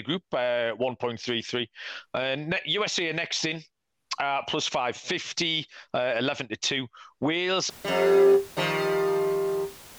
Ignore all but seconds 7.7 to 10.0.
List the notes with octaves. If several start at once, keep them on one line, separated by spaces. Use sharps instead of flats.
F2 G3
D#3 F3 G3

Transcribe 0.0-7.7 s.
group, uh, 1.33. Uh, USA are next in. Uh, plus 550, uh, 11 to 2. Wales